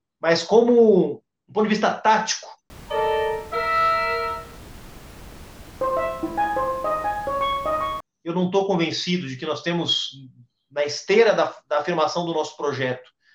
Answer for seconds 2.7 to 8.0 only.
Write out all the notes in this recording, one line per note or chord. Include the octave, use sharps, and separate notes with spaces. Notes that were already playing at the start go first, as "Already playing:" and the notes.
A4 A#4 D5 D#5 A5 A#5
A#4 E5
C5
E5
E4
G#5
C5
D#5
G#5
C#5
C#6
D#5
C#6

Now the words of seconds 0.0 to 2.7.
Mas, como, do ponto de vista tático,